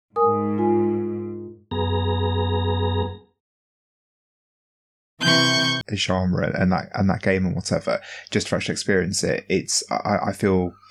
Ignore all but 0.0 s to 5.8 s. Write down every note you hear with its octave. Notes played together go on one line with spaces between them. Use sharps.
G#2 A#4 G#5 D#6
F4 G#5
F#2 B3 G#4 A#5
C3 E3 C#6 G6